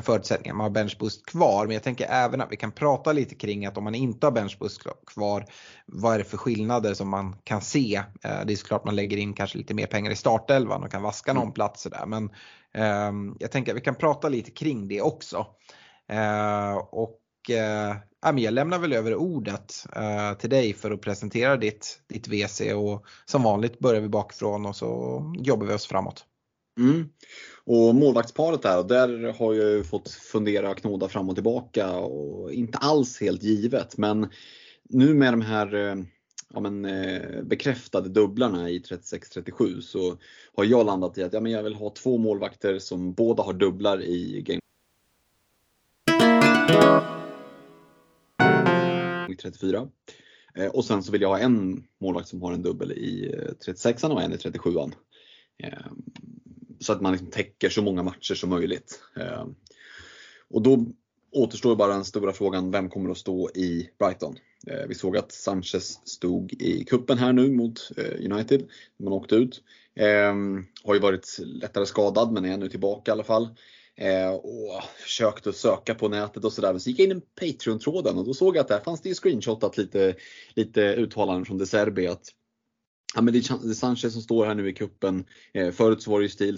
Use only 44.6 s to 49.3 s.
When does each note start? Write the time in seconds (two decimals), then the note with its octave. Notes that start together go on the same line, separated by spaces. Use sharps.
46.08 E4
46.19 A#3 E4 D5
46.41 D4 G#5 A5 D6
46.54 F#5
46.68 E3 G#3
46.81 C#4
48.39 C3 D#3 F#3 A3 F#5
48.66 F3